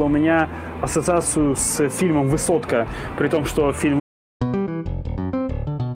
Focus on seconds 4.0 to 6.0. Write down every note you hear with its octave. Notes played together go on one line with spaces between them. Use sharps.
B2
G3
E3
F1
D#1
F#2
C4
D1
D3
B2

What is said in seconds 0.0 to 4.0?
у меня ассоциацию с фильмом «Высотка», при том, что фильм